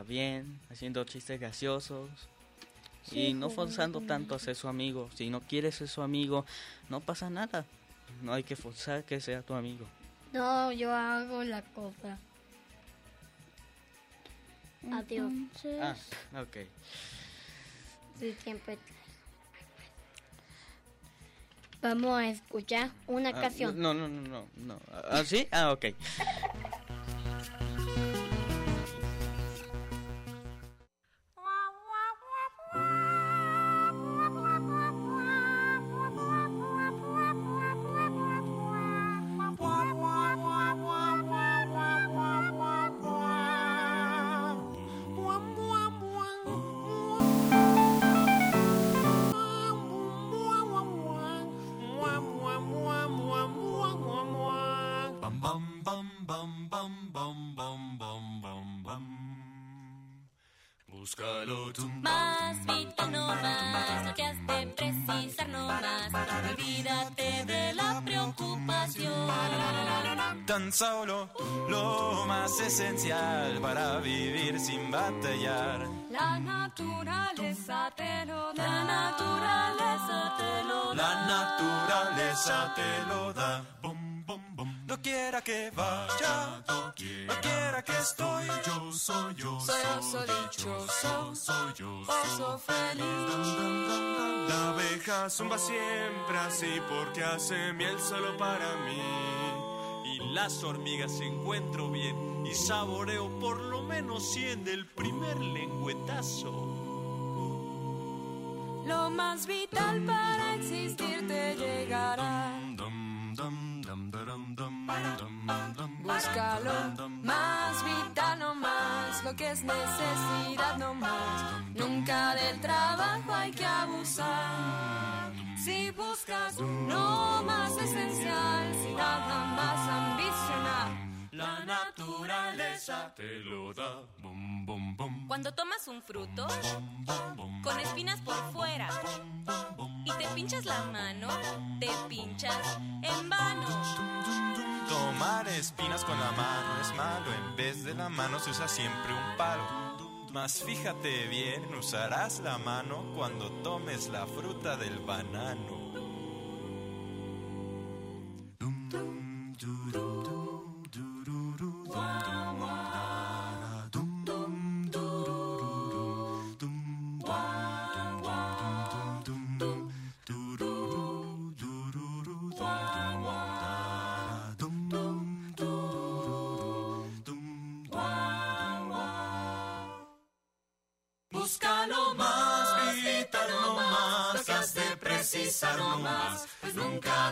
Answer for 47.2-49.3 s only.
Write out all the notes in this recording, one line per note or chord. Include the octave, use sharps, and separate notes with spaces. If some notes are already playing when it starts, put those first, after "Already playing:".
Already playing: D3 A3 C4
D3 A3 C4 G5
A5
D3 A3 C4 G5
E5
G5
F#5
C3 F#3 A3 E5
C5
C3 F#3 A3 D5